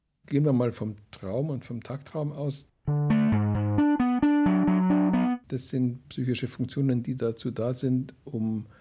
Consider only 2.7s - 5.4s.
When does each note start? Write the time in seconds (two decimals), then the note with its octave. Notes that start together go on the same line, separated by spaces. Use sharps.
2.88 D3
3.10 A3
3.32 G#2
3.54 G#2
3.78 D4
4.00 B3
4.22 D4
4.46 F#3
4.67 F#3
4.90 D4
5.13 B3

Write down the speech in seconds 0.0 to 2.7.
Gehen wir mal vom Traum und vom Tagtraum aus.